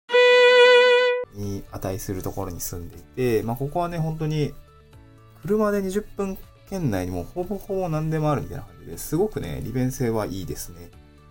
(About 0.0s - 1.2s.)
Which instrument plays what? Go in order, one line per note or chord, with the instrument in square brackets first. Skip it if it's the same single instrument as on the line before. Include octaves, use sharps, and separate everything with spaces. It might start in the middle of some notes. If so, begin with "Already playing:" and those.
[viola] B4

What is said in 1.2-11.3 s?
に値するところに住んでいて、まあ、ここはね、本当に、車で20分 圏内にもほぼほぼ何でもあるみたいな感じですごくね、利便性はいいですね。